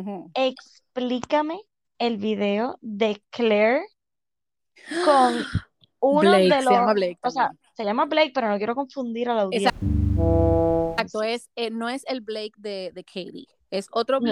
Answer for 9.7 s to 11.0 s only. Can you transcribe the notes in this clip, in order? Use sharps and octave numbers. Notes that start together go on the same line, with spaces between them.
D2 G2
E3